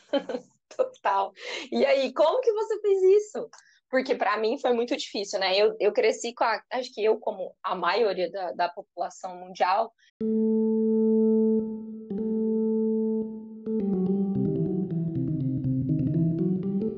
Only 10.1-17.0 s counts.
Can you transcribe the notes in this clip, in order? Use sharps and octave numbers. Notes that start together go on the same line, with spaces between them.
A3
G3
A3
A3
G3
F#3
G3
C3
D#3
E3
F#3
E3
C3
D#3
C3
C3
D#3
C3
D#3
E3
F#3
G3
A3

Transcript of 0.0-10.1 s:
Total. E aí, como que você fez isso? Porque para mim foi muito difícil, né? Eu, eu cresci com a. Acho que eu, como a maioria da, da população mundial,